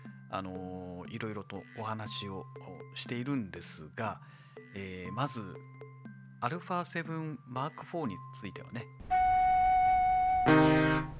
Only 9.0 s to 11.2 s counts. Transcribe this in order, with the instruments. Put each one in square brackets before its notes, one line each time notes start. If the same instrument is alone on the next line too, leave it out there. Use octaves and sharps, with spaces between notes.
[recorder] F#5
[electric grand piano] C3 D#3 D#4